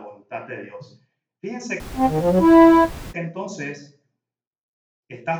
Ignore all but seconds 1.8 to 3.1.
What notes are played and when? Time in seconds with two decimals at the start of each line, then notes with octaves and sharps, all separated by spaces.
1.97 C4
2.08 D#3
2.19 F3
2.30 F#3
2.40 E4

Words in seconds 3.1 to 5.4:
que entonces está